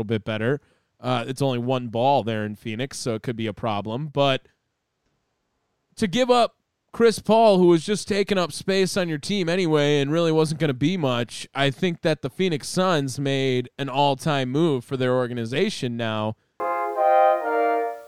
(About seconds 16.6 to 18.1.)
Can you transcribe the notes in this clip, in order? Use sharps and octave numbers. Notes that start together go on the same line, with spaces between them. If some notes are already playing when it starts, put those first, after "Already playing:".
Already playing: F4 G#4 C5
F4 C5 D#5 G5
D#4 A#4 D5 F5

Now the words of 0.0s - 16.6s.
bit better. Uh, it's only one ball there in Phoenix, so it could be a problem. But to give up Chris Paul, who was just taking up space on your team anyway and really wasn't going to be much, I think that the Phoenix Suns made an all time move for their organization now